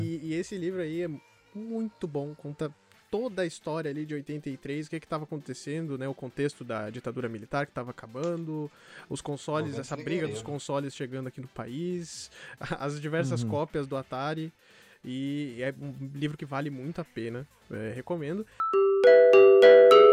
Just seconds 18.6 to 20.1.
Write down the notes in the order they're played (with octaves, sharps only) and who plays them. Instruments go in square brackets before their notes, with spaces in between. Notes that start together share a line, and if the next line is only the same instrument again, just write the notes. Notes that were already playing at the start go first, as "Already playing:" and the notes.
Already playing: [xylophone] E6
G4
B4 E5
G4
B4 E5
G#4 E6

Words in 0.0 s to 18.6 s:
e, e esse livro aí é muito bom, conta toda a história ali de 83, o que que tava acontecendo, né, o contexto da ditadura militar que tava acabando, os consoles, essa briga dos consoles chegando aqui no país, as diversas Uhum. cópias do Atari. E é um livro que vale muito a pena, é, recomendo.